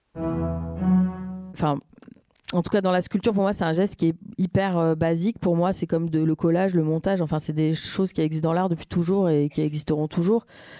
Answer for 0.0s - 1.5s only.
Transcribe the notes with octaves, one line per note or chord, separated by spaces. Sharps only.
E2 C#3 E3
F#3